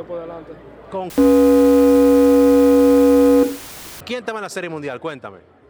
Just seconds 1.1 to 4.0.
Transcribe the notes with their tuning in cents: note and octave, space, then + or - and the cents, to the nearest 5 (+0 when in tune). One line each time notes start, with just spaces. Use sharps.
C#4 +0 B4 -20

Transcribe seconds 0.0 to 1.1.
Dios por delante. ¿Con